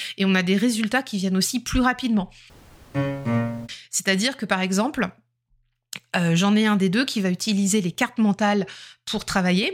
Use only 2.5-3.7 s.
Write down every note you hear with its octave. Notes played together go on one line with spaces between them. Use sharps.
C#3
A#2